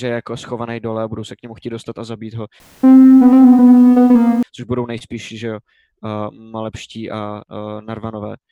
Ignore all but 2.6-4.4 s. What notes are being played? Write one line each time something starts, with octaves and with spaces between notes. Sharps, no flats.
C4
B3
C4
B3
B3
B3
B3
A#3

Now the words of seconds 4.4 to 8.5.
což budou nejspíš, že jo, uh, malepští a uh, narvanové.